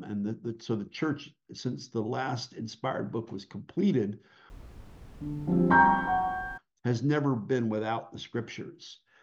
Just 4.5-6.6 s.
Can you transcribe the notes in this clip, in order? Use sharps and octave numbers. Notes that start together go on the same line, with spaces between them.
D3
F3 G3 C4
G5 A#5 C#6 G6
F#5